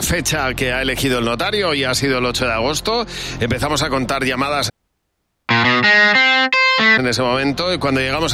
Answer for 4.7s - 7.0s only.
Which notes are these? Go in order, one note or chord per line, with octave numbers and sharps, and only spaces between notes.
A#2
B2
G#3
C4
C5
A3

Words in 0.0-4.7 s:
fecha que ha elegido el notario y ha sido el 8 de agosto. Empezamos a contar llamadas